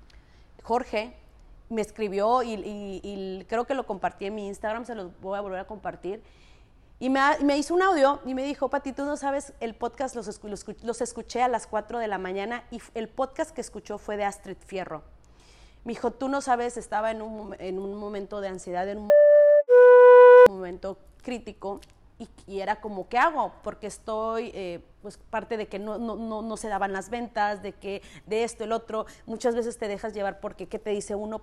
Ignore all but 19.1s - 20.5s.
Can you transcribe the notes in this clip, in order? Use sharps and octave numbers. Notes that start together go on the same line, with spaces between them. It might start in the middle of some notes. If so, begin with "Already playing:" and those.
Already playing: D5
B4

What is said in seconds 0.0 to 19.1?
Jorge me escribió y, creo que lo compartí en mi Instagram, se los voy a volver a compartir. Y me, hizo un audio y me dijo, Pati, tú no sabes, el podcast los, los, escuché a las 4 de la mañana y el podcast que escuchó fue de Astrid Fierro. Me dijo, tú no sabes, estaba en un, en un momento de ansiedad, en un